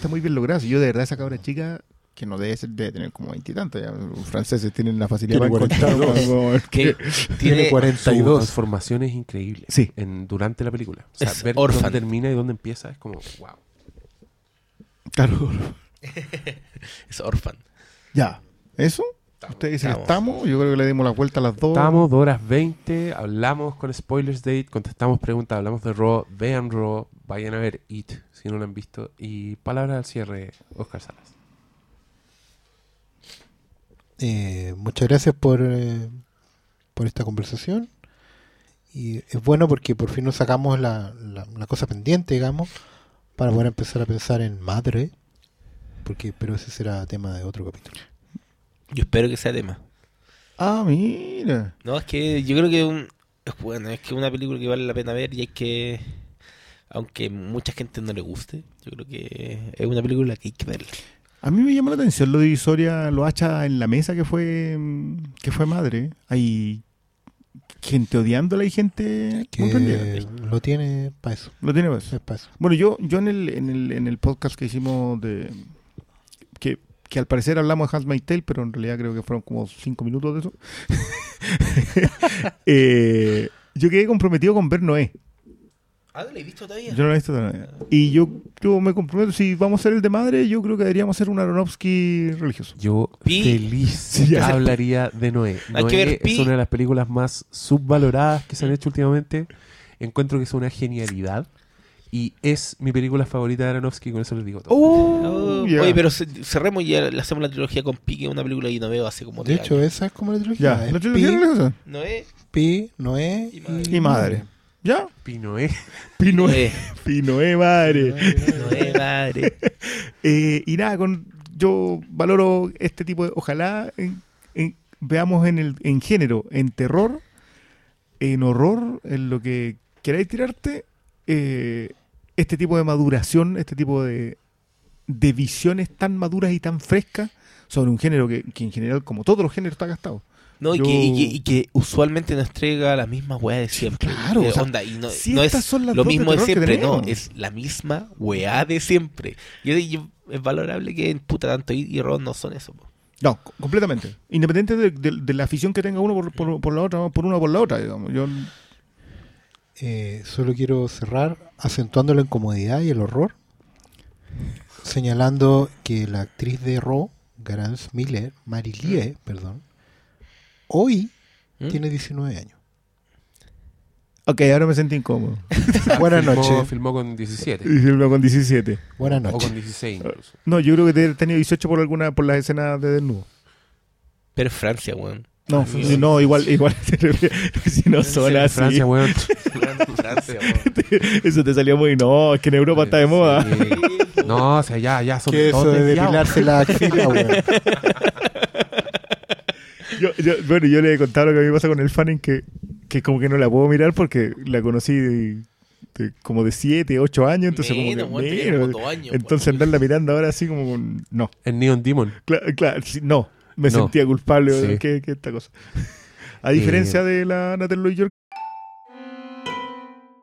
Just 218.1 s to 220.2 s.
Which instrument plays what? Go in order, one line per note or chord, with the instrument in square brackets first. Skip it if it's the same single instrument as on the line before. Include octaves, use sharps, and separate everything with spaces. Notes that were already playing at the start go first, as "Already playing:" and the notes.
[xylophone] G5 A5
[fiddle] B3 C4
[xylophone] A#4 D7 [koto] B4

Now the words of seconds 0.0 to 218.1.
está muy bien logrado. Si yo de verdad esa cabra chica, que no debe, ser, debe tener como veintitantos, ya, los franceses tienen la facilidad Tiene para 42. como- que Tiene tiene Su 42. transformación es increíble. Sí. En, durante la película. O sea, Es ver dónde termina y dónde empieza es como, wow. Claro. es orphan. Ya. ¿Eso? Ustedes dicen que Estamos. estamos. Yo creo que le dimos la vuelta a las dos. Estamos dos horas 20, hablamos con Spoilers Date, contestamos preguntas, hablamos de Raw, vean Raw, vayan a ver It si no lo han visto. Y palabras al cierre, Oscar Salas. Eh, muchas gracias por, eh, por esta conversación. Y es bueno porque por fin nos sacamos la, la, la cosa pendiente, digamos, para poder empezar a pensar en madre. Porque, pero ese será tema de otro capítulo. Yo espero que sea tema. Ah, mira. No, es que yo creo que un, es bueno, es que una película que vale la pena ver y hay que, aunque mucha gente no le guste, yo creo que es una película que hay que ver. A mí me llamó la atención lo de Visoria, lo hacha en la mesa que fue que fue madre. Hay gente odiándola y gente. Que lo tiene para eso. Lo tiene. Es para eso. Bueno, yo, yo en el, en el, en el podcast que hicimos de que, que al parecer hablamos de Hans Tale, pero en realidad creo que fueron como cinco minutos de eso. Eh, yo quedé comprometido con ver Noé. Ah, ¿lo he visto todavía? Yo no lo he visto todavía. Y yo, yo me comprometo, si vamos a hacer el de madre, yo creo que deberíamos hacer un Aronofsky religioso. Yo Pi. feliz ya. hablaría de Noé. Hay Noé que ver es Pi. una de las películas más subvaloradas que se han hecho últimamente. Encuentro que es una genialidad. Y es mi película favorita de Aronofsky, con eso les digo todo. Oh, ya. Oye, pero ce- cerremos y ya le hacemos la trilogía con Pique, una película que no veo hace como De hecho, años. esa es como la trilogía. Ya, es ¿la trilogía Pi, religiosa? Noé, Pi, Noé Y madre. Y madre. ¿Ya? Pi Noé. Pinoé. Noé, Pinoé, madre. Noé, madre. Eh, y nada, con, yo valoro este tipo de. Ojalá en- en- veamos en el en género, en terror, en horror, en lo que queráis tirarte, eh, este tipo de maduración, este tipo de, de visiones tan maduras y tan frescas sobre un género que, que en general, como todos los géneros, está gastado. No, y, que, y, que, y que usualmente nos entrega la misma weá de siempre. claro, Eh, o sea, onda, y no, si no estas es son las lo mismo de siempre, no, es la misma weá de siempre. Y, y- es valorable que puta tanto y, y Ron no son eso. po. No, co- completamente. Independiente de, de- de la afición que tenga uno por, por- por la otra, por una o por la otra, digamos. Yo, Eh, solo quiero cerrar acentuando la incomodidad y el horror, señalando que la actriz de Ro, Garance Miller, Marilie, perdón, hoy ¿Mm? tiene 19 años. ok, ahora me sentí incómodo. Buenas noches. Filmó con 17. Y filmó con 17. Buenas O con noches. 16 incluso. No, yo creo que te- tenía 18 por alguna por las escenas de desnudo. Pero es Francia, weón. No, Sí. no, igual, igual. si no son así. Francia, weón. Francia, weón. Eso te salió muy. No, es que en Europa está de moda. Sí. No, o sea, ya, ya son ¿Qué eso de depilarse la axila, weón? Yo, yo- bueno, yo le he contado lo que a mí me pasa con el fan en que, que como que no la puedo mirar porque la conocí de- de- como de 7, 8 años. Entonces, Menos, como que. menos. años, entonces, weón. andarla mirando ahora así como. con- No, El Neon Demon. claro, claro, sí, no. Me No. sentía culpable Sí. de que, que esta cosa. A Eh. diferencia de la Anna Taylor Joy,